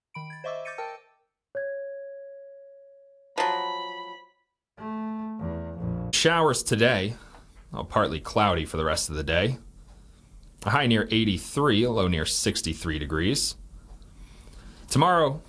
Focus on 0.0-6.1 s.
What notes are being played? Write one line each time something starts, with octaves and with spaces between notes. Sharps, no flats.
D#3 B5 D7
G#6 A6
C5 D#5 E5 C#6 D6 E6
D6 G6 A6 A#6 C#7 D#7
A#4 G5 A5 E6
C#5 G#6
F3 F#3 B5
A3
E2
A#1 F2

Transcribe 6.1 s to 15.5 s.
showers today. Well, partly cloudy for the rest of the day. A high near 83, a low near 63 degrees. Tomorrow,